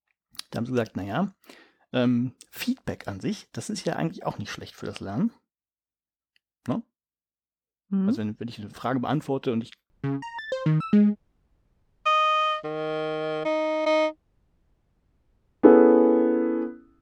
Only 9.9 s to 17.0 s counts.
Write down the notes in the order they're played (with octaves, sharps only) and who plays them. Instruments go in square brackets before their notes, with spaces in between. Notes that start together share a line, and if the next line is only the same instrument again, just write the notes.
[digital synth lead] C#3
A#5
A6
C5
D#3
E6
G#3
[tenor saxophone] D#5
D#3
D#4
D#4
[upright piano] B3 C#4 E4 G#4 A4